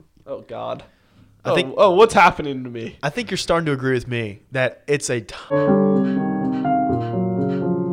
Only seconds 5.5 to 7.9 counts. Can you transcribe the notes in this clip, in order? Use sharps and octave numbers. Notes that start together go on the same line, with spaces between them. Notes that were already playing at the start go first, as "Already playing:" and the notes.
Already playing: D3 C#5
G3
C3
D#3
C3
D#3 F5
A#2
F#3
C#3
F3